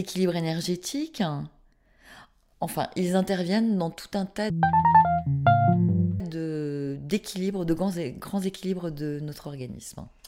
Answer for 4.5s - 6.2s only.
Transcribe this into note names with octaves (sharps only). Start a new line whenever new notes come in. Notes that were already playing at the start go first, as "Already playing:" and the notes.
Already playing: E3
F2 G5
A5
E3 A#5
A5
E2 F5
C#3
A2 F5
F3
G2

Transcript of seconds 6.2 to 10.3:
d'équilibres, de, de grands, grands, équilibres de notre organisme.